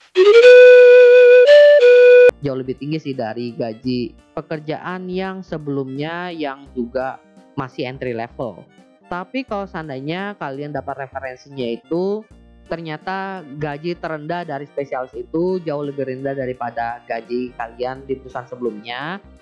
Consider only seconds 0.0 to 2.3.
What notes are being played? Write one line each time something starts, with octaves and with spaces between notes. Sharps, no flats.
F#4
G#4
A#4
B4
D5
B4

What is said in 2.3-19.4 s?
jauh lebih tinggi sih dari gaji pekerjaan yang sebelumnya yang juga masih entry level. Tapi kalau seandainya kalian dapat referensinya itu ternyata gaji terendah dari spesialis itu jauh lebih rendah daripada gaji kalian di perusahaan sebelumnya,